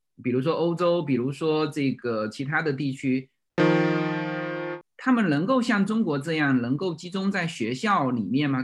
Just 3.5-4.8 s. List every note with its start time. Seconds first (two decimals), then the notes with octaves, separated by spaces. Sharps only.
3.58 D#3 F3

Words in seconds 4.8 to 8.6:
他们能够像中国这样能够集中在学校里面吗？